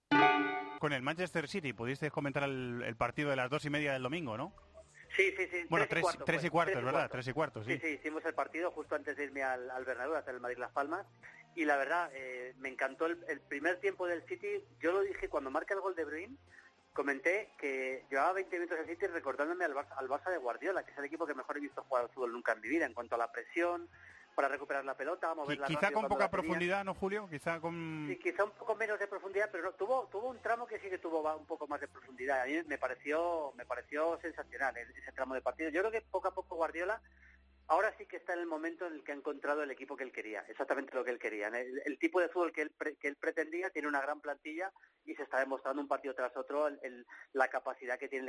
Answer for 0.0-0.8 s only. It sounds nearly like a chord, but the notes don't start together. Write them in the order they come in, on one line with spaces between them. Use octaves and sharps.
D4 G4 G#4 F#5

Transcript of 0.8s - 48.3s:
Con el Manchester City, pudiste comentar el, el partido de las dos y media del domingo, ¿no? Sí, sí, sí. Bueno, tres, y cuarto, tres y fue, cuarto, tres es verdad, tres y cuarto, sí. Sí, sí, hicimos el partido justo antes de irme al, al Bernabéu, a hacer el Madrid-Las Palmas. Y la verdad, eh, me encantó el, el primer tiempo del City. Yo lo dije cuando marca el gol de Bruin, comenté que llevaba 20 minutos el City recordándome al Barça, al Barça de Guardiola, que es el equipo que mejor he visto jugar al fútbol nunca en mi vida, en cuanto a la presión, para recuperar la pelota, Qui- moverla Quizá con poca la profundidad, ¿no, Julio? Quizá con... Sí, quizá un poco menos de profundidad, pero no, tuvo tuvo un tramo que sí que tuvo un poco más de profundidad. A mí me pareció me pareció sensacional ese ese tramo de partido. Yo creo que poco a poco Guardiola ahora sí que está en el momento en el que ha encontrado el equipo que él quería, exactamente lo que él quería. El, el tipo de fútbol que él, pre- que él pretendía tiene una gran plantilla y se está demostrando un partido tras otro el- el- la capacidad que tiene el